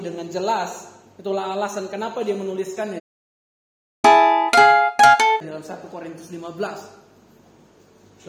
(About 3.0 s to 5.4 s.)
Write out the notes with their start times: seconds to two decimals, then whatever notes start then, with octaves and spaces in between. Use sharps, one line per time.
4.04 E4 G#4 A5
4.53 G#4 F5
4.99 F5 G#5
5.20 A4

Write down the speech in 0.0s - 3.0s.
dengan jelas Itulah alasan kenapa dia menuliskannya